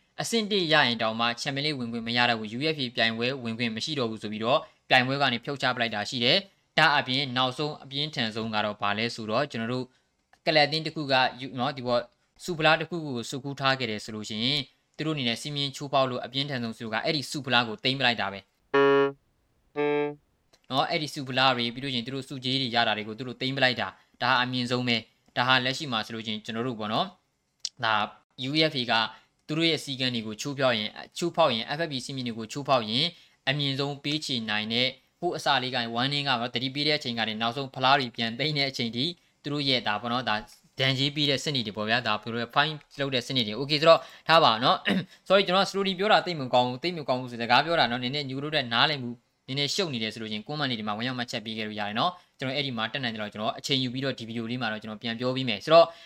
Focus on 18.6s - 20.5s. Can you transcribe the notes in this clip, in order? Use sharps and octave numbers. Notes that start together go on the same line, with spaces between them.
C#3
D3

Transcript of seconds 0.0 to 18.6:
အဆင့်1ရရင်တောင်မှချန်ပီယံလိဝင်ခွင့်မရတော့ဘူး UEFA ပြိုင်ပွဲဝင်ခွင့်မရှိတော့ဘူးဆိုပြီးတော့ပြိုင်ပွဲကနေဖြုတ်ချပလိုက်တာရှိတယ်။ ဒါအပြင်နောက်ဆုံးအပြင်းထန်ဆုံးကတော့ဘာလဲဆိုတော့ကျွန်တော်တို့ကလတင်တစ်ခုကနော်ဒီပေါ်စူပလာတစ်ခုကိုစုကူးထားခဲ့တယ်ဆိုလို့ရှိရင်သူတို့အနေနဲ့စီမင်းချိုးပေါက်လို့အပြင်းထန်ဆုံးဆိုကအဲ့ဒီစူပလာကိုတိမ့်ပလိုက်တာပဲ။